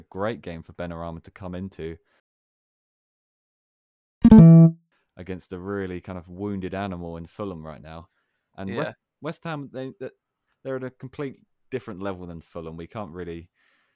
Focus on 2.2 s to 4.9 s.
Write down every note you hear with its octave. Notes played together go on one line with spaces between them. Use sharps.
A#3
A3
E3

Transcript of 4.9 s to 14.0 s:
against a really kind of wounded animal in Fulham right now. And yeah. West, West Ham they they're at a complete different level than Fulham. We can't really,